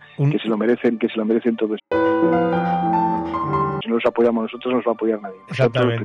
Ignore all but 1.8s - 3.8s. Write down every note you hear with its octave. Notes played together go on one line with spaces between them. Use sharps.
A2 B4
F3 B3
F5
F2 G5
G5
E3 A3
A5
E2
C6
D3 G3
C6